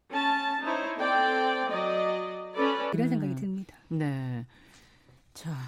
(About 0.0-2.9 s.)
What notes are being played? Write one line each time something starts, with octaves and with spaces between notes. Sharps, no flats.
C#4 A5
D#4 E4 C5 C#5
C4 A4 D5 G5
F#3 D5 D#5
C#4 A4 B4 D5